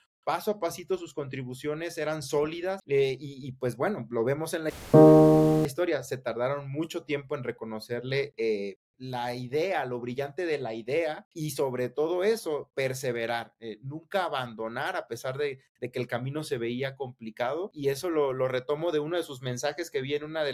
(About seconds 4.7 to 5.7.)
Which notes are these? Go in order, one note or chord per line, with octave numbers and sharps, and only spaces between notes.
D#3 A#3 D#4 G4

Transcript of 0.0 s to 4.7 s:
paso a pasito sus contribuciones eran sólidas eh, y, pues bueno, lo vemos en la